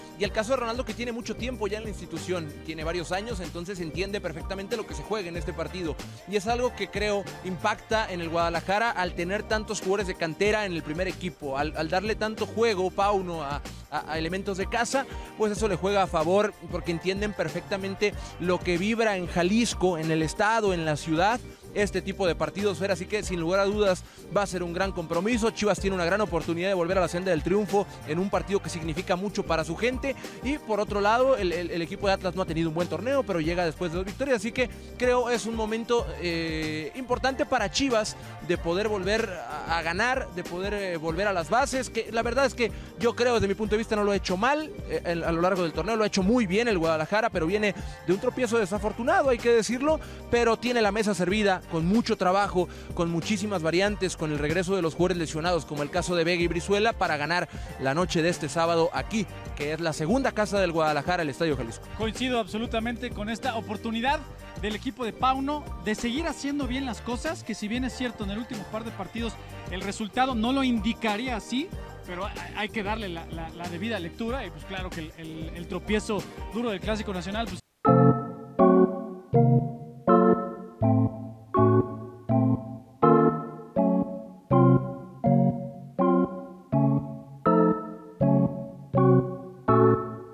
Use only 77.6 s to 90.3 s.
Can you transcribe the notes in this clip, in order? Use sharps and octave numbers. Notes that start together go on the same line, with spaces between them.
C3 F3 A#3 C#4 A4
F#3 A3 C4 F#4
C3 D#3 A#3
F#3 A#3 F4 A4
A2 A3 C4
A2 A3 C#4 F#4
A#2 A3 C4
D#3 A#3 C#4 F4 A4
F#3 A3 C#4
C3 F#3 C4 F4
C#3 F#3 A#3
F#3 C4 F4
C#3 A3 C#4
F3 A3 D#4 A4
C#3 F#3 A3 C#4
C3 F#3 C4 F#4
A#2 A3 C#4 F#4 A4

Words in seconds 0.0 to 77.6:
Y el caso de Ronaldo, que tiene mucho tiempo ya en la institución, tiene varios años, entonces entiende perfectamente lo que se juega en este partido. Y es algo que creo impacta en el Guadalajara al tener tantos jugadores de cantera en el primer equipo, al, al darle tanto juego, Pauno, a, a- elementos de casa, pues eso le juega a favor porque entienden perfectamente lo que vibra en Jalisco, en el estado, en la ciudad, este tipo de partidos. Así que sin lugar a dudas va a ser un gran compromiso. Chivas tiene una gran oportunidad de volver a la senda del triunfo en un partido que significa mucho para su gente. Y por otro lado, el, equipo de Atlas no ha tenido un buen torneo, pero llega después de dos victorias. Así que creo es un momento eh, importante para Chivas de poder volver a, ganar, de poder eh, volver a las bases. Que la verdad es que yo creo, desde mi punto de no lo ha hecho mal eh, a lo largo del torneo. Lo ha hecho muy bien el Guadalajara, pero viene de un tropiezo desafortunado, hay que decirlo. Pero tiene la mesa servida con mucho trabajo, con muchísimas variantes, con el regreso de los jugadores lesionados, como el caso de Vega y Brizuela, para ganar la noche de este sábado aquí, que es la segunda casa del Guadalajara, el Estadio Jalisco. Coincido absolutamente con esta oportunidad del equipo de Pauno de seguir haciendo bien las cosas, que si bien es cierto en el último par de partidos el resultado no lo indicaría así, pero hay- que darle la, debida lectura y pues claro que el, el- el tropiezo duro del Clásico Nacional pues